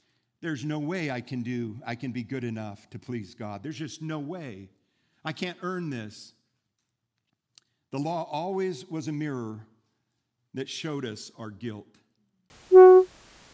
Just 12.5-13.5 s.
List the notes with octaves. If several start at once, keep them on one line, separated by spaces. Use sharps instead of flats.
F#4